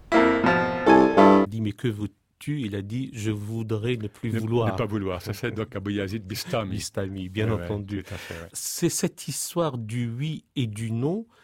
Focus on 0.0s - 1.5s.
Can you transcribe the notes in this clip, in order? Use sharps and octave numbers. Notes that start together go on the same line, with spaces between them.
F2 A#3 E4
B2 F3
C2 A4 G#5
G2 E4 F4 A4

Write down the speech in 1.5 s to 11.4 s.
dit, mais que vous il a dit je voudrais ne plus vouloir. Ne pas vouloir. Ça c'est donc Abou Yazid Bistami. Bistami, bien entendu. C'est cette histoire du oui et du non